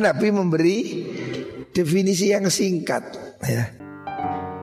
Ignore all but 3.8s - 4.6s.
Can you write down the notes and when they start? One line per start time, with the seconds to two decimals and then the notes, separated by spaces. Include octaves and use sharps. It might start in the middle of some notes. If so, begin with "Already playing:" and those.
Already playing: G2 D3
4.07 G5
4.18 F#2 D3 F#5